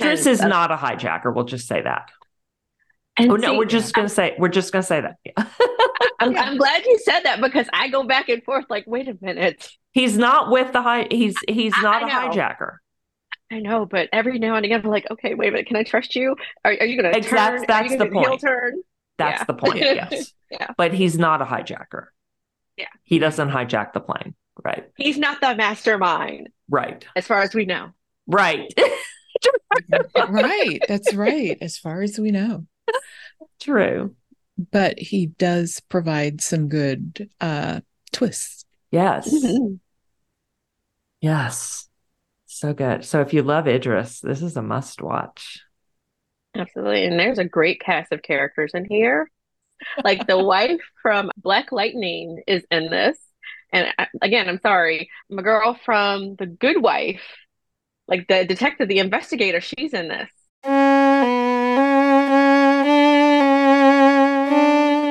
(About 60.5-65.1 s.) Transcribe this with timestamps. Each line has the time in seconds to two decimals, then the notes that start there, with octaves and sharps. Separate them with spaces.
60.67 C#4
61.22 B3
61.76 C#4
62.31 C#4
62.86 D4
63.40 C#4
64.49 D4